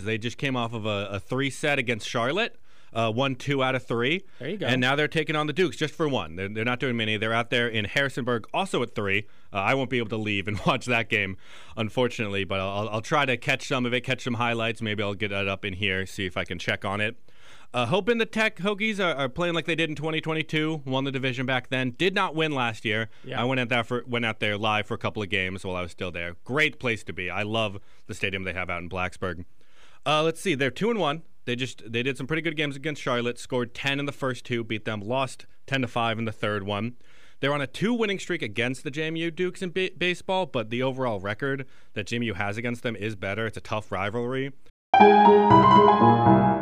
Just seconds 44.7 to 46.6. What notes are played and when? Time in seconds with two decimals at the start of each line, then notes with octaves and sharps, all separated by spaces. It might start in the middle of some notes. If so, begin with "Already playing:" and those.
44.94 G5
45.00 G#3 G#5
45.25 G#3 A#5
45.50 C2 B5
45.63 C6
45.71 B5
45.75 G#3 C6
45.88 G#5
46.01 A#2
46.26 C2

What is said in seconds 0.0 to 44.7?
They just came off of a, a three set against Charlotte. Uh, won two out of three. There you go. And now they're taking on the Dukes just for one. They're, they're not doing many. They're out there in Harrisonburg, also at three. Uh, I won't be able to leave and watch that game, unfortunately, but I'll, I'll try to catch some of it, catch some highlights. Maybe I'll get it up in here, see if I can check on it. Uh, hoping the Tech Hokies are, are playing like they did in 2022. Won the division back then. Did not win last year. Yeah. I went out there for went out there live for a couple of games while I was still there. Great place to be. I love the stadium they have out in Blacksburg. Uh, let's see. They're two and one. They just they did some pretty good games against Charlotte. Scored ten in the first two, beat them. Lost ten to five in the third one. They're on a two winning streak against the JMU Dukes in ba- baseball, but the overall record that JMU has against them is better. It's a tough rivalry